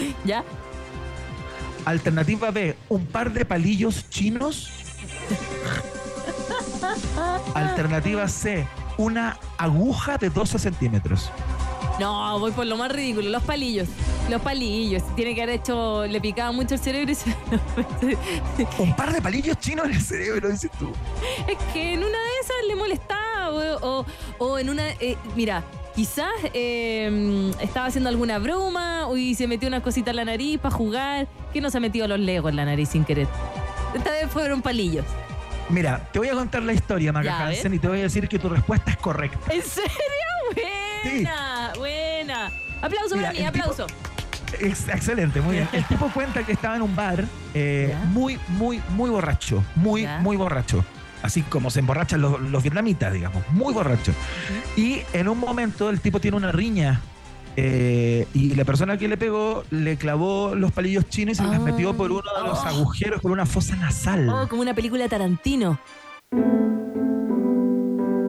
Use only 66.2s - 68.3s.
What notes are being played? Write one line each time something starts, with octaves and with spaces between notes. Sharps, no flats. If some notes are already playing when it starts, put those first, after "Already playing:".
B3
A3 C4
A3 C4
G3 B3
G3 B3